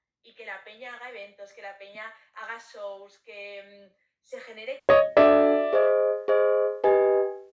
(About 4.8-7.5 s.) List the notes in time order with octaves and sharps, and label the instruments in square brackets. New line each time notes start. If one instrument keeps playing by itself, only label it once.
[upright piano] C#5 D#5
[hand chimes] D4 F#4 A4 [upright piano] D5 E5
[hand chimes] G#4 C5 D#5
G#4 C5 D#5
G4 B4 D#5 G#5